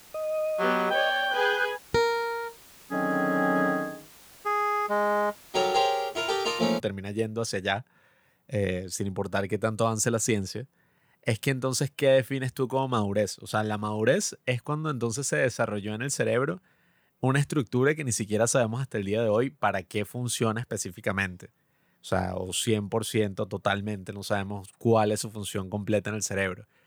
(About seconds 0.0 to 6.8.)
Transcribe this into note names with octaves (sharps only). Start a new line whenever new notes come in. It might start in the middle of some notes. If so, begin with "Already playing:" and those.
D#5
F#3 B3 G4
C#5 D5 G5
G#4 B4 G#5 F#6 G6
A#4
D3 D#3 F#3 C4 C#4 G#4
G#4
G#3
F#3 G3 D#4 A4 A#4 C#5
G4 G#4 A#4 C5 C#5
E4 F4 A#4
G4 A4 A#4 D#5 G5
D#4 F4 A#4 D5 A5 D#6
F3 A3 A#3 C#4 D#4